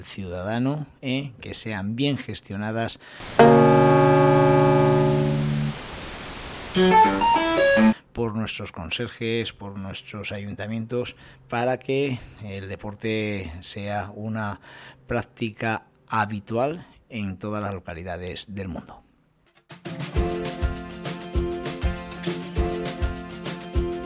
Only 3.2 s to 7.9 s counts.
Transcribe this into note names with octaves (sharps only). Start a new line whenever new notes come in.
D2 B2 A#3 C#4
F#3
A4
G2
A#5
E4
C#5
A2